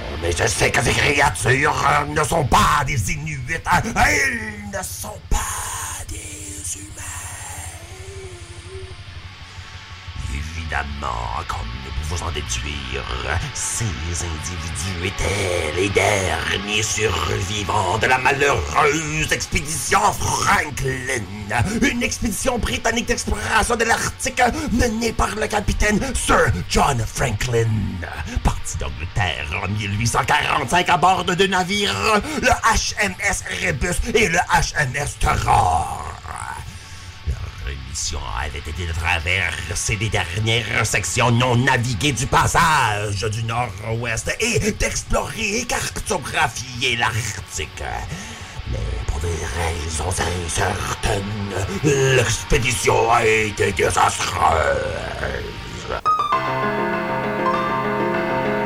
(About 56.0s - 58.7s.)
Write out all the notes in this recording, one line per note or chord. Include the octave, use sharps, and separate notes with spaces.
D#6
D6
C2 C6
C3
G#3
F3
C2
C3
G#3
F3
C6
C2 D6
C3
G#3
F3
C2
C3
G#3